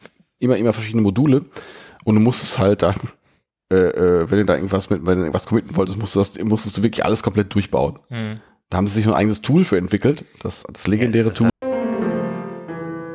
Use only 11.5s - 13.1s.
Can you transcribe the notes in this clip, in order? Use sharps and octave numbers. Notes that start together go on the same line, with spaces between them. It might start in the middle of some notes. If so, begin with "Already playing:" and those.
C4
A#3
A3
G3
F3
E3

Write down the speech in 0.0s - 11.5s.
immer, immer verschiedene Module und du musstest halt dann äh, äh, wenn du da irgendwas mit, wenn du irgendwas committen wolltest, musstest du, das, musstest du wirklich alles komplett durchbauen. Da haben sie sich ein eigenes Tool für entwickelt, das, das legendäre das ist Tool,